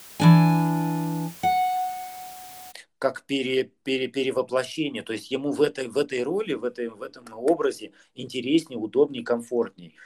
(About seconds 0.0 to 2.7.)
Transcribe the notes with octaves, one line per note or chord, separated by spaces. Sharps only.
E3 D4 G#5
F#5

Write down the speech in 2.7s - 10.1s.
как пере, пере, перевоплощение. То есть ему в этой, в этой роли, в, этой, в этом образе интереснее, удобнее, комфортнее.